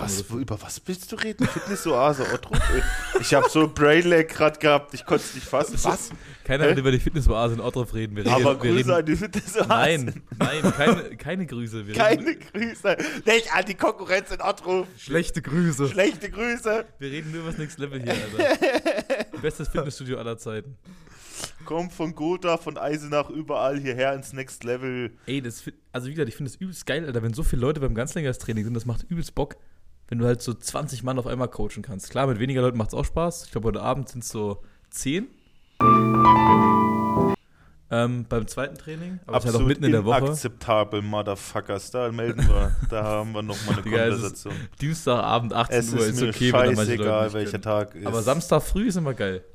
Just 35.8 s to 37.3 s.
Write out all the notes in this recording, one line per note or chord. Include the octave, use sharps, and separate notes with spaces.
B2 A3 E4 D6
D6
B5
A5
G2 E3 A3 B5
E3 G3 B3 E4